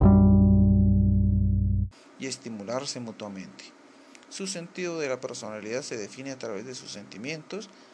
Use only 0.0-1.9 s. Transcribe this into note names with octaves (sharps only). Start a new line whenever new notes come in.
A#1 F#2 G3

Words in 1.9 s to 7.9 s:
y estimularse mutuamente. Su sentido de la personalidad se define a través de sus sentimientos